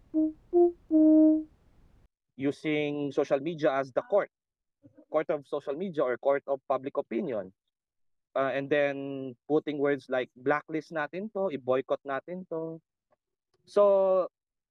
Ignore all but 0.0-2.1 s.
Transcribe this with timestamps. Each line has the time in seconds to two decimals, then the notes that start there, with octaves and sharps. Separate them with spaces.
0.15 D#4
0.54 F4
0.92 D#4